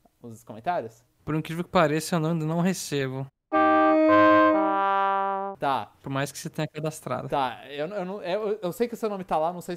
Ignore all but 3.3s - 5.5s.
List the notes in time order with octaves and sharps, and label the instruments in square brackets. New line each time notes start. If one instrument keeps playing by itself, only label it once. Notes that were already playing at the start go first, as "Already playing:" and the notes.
[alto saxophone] D#4 [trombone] G4
[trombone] C5
G3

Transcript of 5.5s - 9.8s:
Tá. Por mais que você tenha cadastrado. Tá, eu, eu, não, eu, eu sei que o seu nome tá lá, não sei